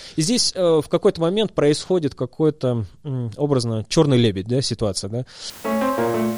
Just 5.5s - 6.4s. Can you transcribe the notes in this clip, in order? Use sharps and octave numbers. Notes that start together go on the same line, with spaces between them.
A3 C#4
C4
A#2 A#3
A3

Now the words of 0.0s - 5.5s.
И здесь э, в какой-то момент происходит какой-то, образно, черный лебедь, да, ситуация, да,